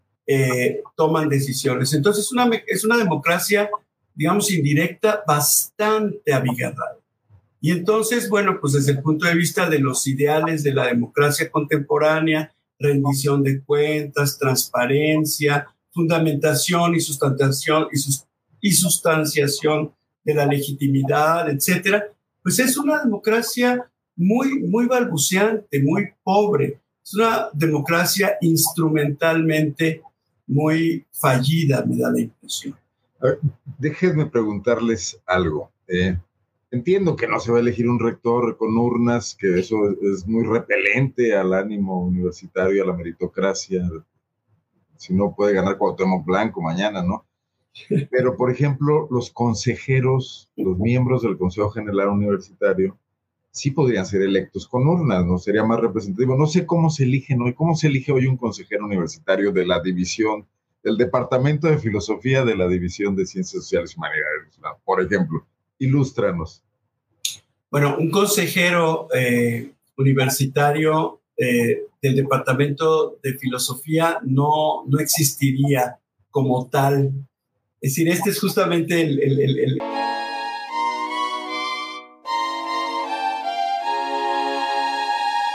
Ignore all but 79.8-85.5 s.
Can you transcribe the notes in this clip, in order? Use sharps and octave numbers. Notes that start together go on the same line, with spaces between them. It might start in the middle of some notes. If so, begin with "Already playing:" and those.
Already playing: A#3 C#4 E4 A4
G#5 A#5
B3 D#4 F#4 A#5 C6
B5 C#6
C6 D6
A#3 C#4 E4 A#5 C6
A#5 C6
G5 A5
F5 G5
C#4 F4 G#4 G#5 A#5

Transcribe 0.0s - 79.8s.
eh, toman decisiones. Entonces es una democracia, digamos, indirecta bastante abigarrada. Y entonces, bueno, pues desde el punto de vista de los ideales de la democracia contemporánea, rendición de cuentas, transparencia, fundamentación y sustentación y, sustanciación de la legitimidad, etcétera, pues es una democracia muy, muy balbuceante, muy pobre. Es una democracia instrumentalmente muy fallida, me da la impresión. Déjenme preguntarles algo. Eh, entiendo que no se va a elegir un rector con urnas, que eso es muy repelente al ánimo universitario, a la meritocracia, si no puede ganar Cuauhtémoc Blanco mañana, ¿no? Pero, por ejemplo, los consejeros, los miembros del Consejo General Universitario, sí podrían ser electos con urnas, ¿no? Sería más representativo. No sé cómo se eligen hoy, cómo se elige hoy un consejero universitario de la división, del Departamento de Filosofía de la División de Ciencias Sociales y Humanidades, por ejemplo. Ilústranos. Bueno, un consejero eh, universitario eh, del Departamento de Filosofía no, no existiría como tal. Es decir, este es justamente el, el,